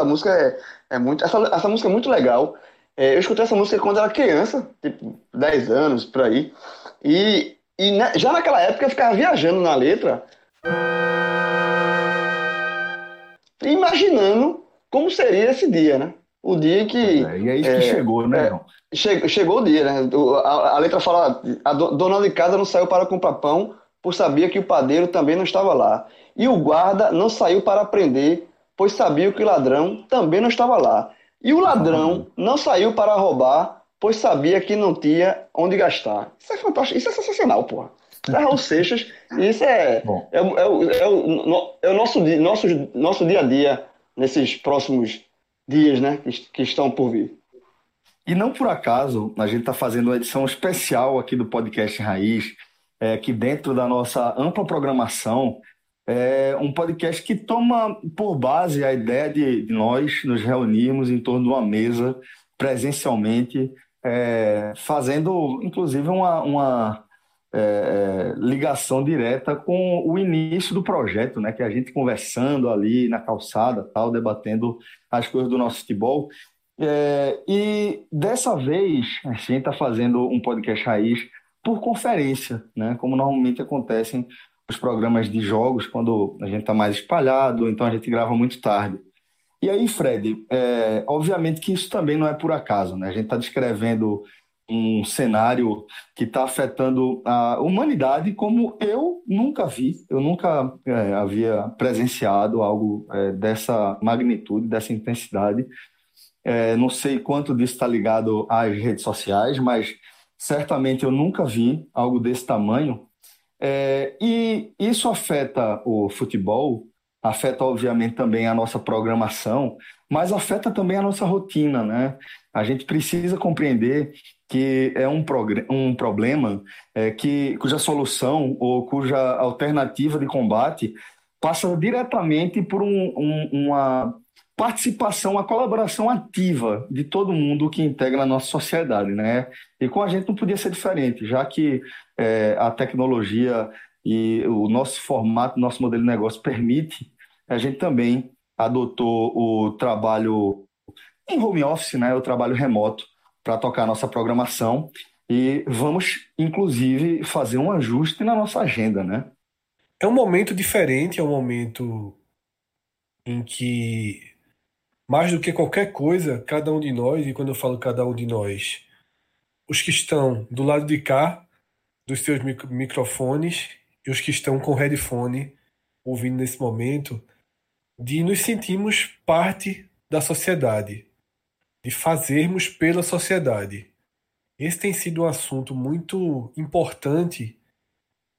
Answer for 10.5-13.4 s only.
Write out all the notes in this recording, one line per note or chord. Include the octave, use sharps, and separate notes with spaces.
F3 B4 D#5 G5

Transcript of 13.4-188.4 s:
imaginando como seria esse dia, né? O dia que. É, e é isso é, que chegou, né, é, che, Chegou o dia, né? A, a, letra fala: a dona de casa não saiu para comprar pão, pois sabia que o padeiro também não estava lá. E o guarda não saiu para prender, pois sabia que o ladrão também não estava lá. E o ladrão não saiu para roubar, pois sabia que não tinha onde gastar. Isso é fantástico, isso é sensacional, porra. É Raul Seixas, e isso é, é, é, o, é, o, é o nosso, nosso, nosso dia a dia nesses próximos dias né, que, que estão por vir. E não por acaso, a gente está fazendo uma edição especial aqui do podcast Raiz, é, que dentro da nossa ampla programação, é um podcast que toma por base a ideia de, de nós nos reunirmos em torno de uma mesa presencialmente, é, fazendo inclusive uma, uma é, é, ligação direta com o início do projeto, né? Que a gente conversando ali na calçada, tal, debatendo as coisas do nosso futebol. É, e dessa vez a gente está fazendo um podcast raiz por conferência, né? Como normalmente acontecem os programas de jogos quando a gente está mais espalhado, então a gente grava muito tarde. E aí, Fred, é, obviamente que isso também não é por acaso, né? A gente está descrevendo um cenário que está afetando a humanidade como eu nunca vi, eu nunca é, havia presenciado algo é, dessa magnitude, dessa intensidade. É, não sei quanto disso está ligado às redes sociais, mas certamente eu nunca vi algo desse tamanho. É, e isso afeta o futebol, afeta obviamente também a nossa programação, mas afeta também a nossa rotina, né? A gente precisa compreender que é um, um problema é, que, cuja solução ou cuja alternativa de combate passa diretamente por um, um, uma participação, uma colaboração ativa de todo mundo que integra a nossa sociedade, né? E com a gente não podia ser diferente, já que é, a tecnologia e o nosso formato, nosso modelo de negócio permite, a gente também adotou o trabalho em home office, né, o trabalho remoto, para tocar nossa programação. E vamos, inclusive, fazer um ajuste na nossa agenda, né? É um momento diferente, é um momento em que, mais do que qualquer coisa, cada um de nós, e quando eu falo cada um de nós, os que estão do lado de cá dos seus microfones e os que estão com headphone ouvindo nesse momento, de nos sentirmos parte da sociedade, de fazermos pela sociedade. Esse tem sido um assunto muito importante,